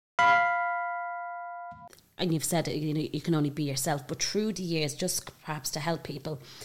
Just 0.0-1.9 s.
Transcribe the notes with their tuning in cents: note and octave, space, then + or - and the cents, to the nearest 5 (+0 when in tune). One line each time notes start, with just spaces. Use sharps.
F5 +0 B5 +5